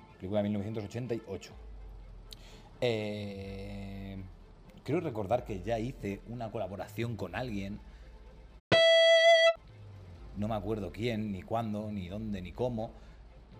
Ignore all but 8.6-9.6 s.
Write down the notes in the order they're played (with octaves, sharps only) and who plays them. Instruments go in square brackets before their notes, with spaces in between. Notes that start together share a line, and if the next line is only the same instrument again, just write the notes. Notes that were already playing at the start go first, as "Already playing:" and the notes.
[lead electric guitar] E5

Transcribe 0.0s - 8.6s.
película de 1988. Eh, creo recordar que ya hice una colaboración con alguien,